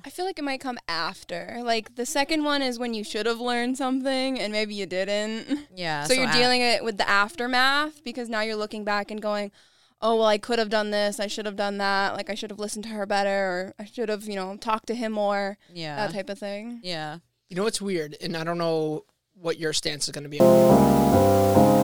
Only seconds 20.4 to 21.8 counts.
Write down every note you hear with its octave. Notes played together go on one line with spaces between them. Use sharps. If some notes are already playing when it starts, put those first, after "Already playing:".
Already playing: C3 F3 G#3 C4
C#2 C#3 G3 A#3
G2 G3 C4
C#3 G#3 C4 D#4